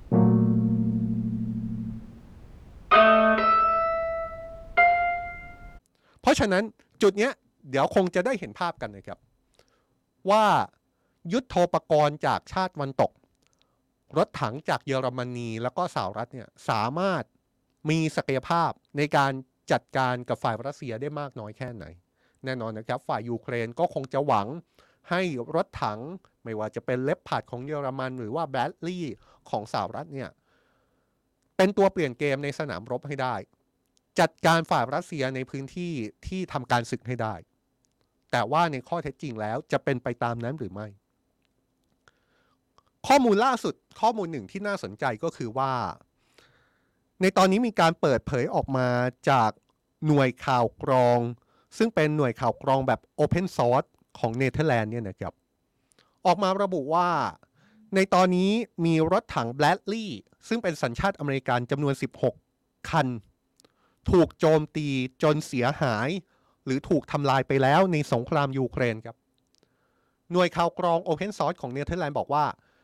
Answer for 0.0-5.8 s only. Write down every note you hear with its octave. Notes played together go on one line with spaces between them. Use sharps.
A#2 F#3 A3 A#3
A3 F#4 D#5 D#6
E5
F5